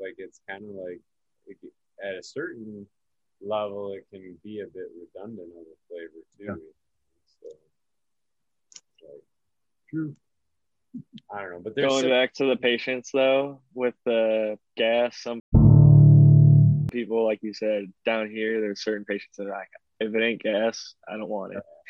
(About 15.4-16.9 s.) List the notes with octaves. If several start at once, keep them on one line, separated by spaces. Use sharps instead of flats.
A2 D3 F#3 A3